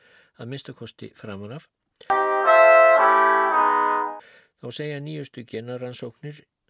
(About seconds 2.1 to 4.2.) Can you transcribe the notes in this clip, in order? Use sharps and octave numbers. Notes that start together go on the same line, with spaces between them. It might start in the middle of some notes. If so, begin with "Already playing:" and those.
Already playing: C4 D#4 G4
F4 A4 C5 E5
A3 C#4 E4 G4
G#3 B3 D#4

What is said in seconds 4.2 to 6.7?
Þá segja nýjustu genaransóknir